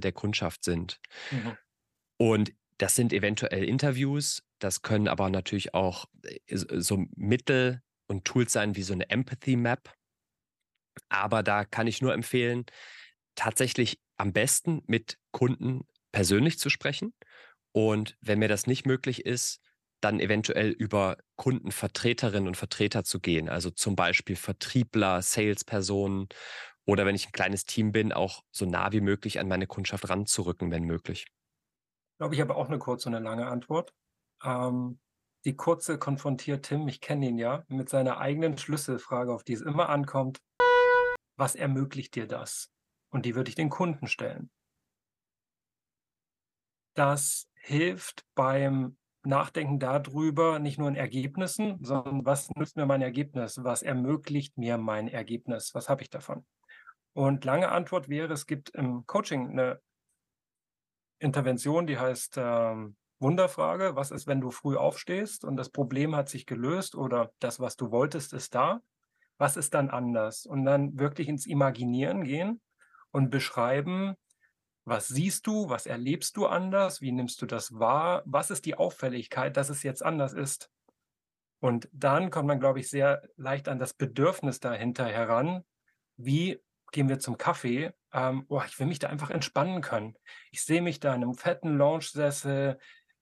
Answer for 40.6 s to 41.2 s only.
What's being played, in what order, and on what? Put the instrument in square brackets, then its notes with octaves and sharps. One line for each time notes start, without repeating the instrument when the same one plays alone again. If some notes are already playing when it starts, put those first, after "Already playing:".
Already playing: [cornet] B4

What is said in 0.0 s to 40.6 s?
der Kundschaft sind. Mhm. Und das sind eventuell Interviews, das können aber natürlich auch äh, so Mittel und Tools sein wie so eine Empathy Map. Aber da kann ich nur empfehlen, tatsächlich am besten mit Kunden persönlich zu sprechen. Und wenn mir das nicht möglich ist, dann eventuell über Kundenvertreterinnen und Vertreter zu gehen. Also zum Beispiel Vertriebler, Salespersonen oder wenn ich ein kleines Team bin, auch so nah wie möglich an meine Kundschaft ranzurücken, wenn möglich. Ich glaube, ich habe auch eine kurze und eine lange Antwort. Ähm, die kurze konfrontiert Tim, ich kenne ihn ja, mit seiner eigenen Schlüsselfrage, auf die es immer ankommt,